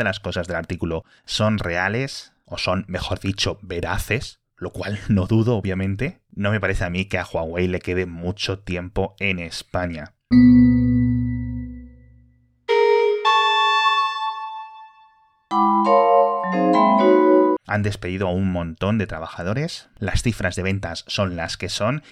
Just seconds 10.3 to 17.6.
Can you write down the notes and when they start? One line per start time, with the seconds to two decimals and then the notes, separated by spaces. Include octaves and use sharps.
10.31 C2 A#2 B3 B6
12.69 G#4 A#4
13.25 A5 C#6
15.51 G#3 E4 F#5 G5 B5 D6
15.85 A#4 C#5 F5 A5 C6
16.40 F#3 C6
16.52 C4 D#4 G#4 C5 F5
16.73 G#3 A#3 E5 G5 B5 C6
16.98 D#4 F#4 B4 C#5 B5